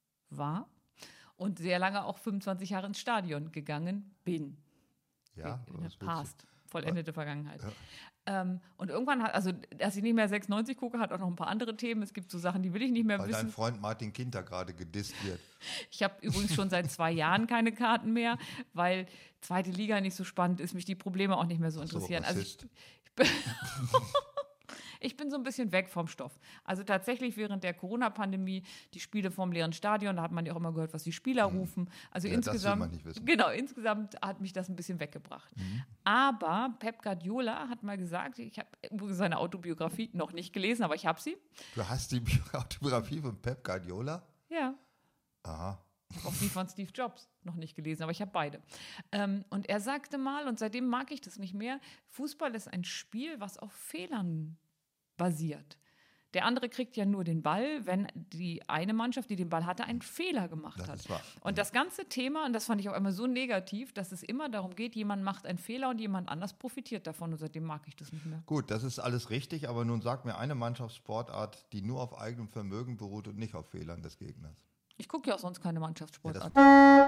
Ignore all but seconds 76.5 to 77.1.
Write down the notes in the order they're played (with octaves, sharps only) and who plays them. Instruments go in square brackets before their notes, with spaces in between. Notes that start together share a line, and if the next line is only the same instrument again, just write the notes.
[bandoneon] C#4